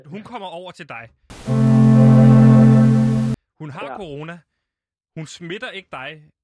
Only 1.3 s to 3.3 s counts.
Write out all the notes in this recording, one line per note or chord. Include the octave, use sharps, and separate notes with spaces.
C3 A3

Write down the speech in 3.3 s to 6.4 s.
Hun har ja. Corona. Hun smitter ikke dig.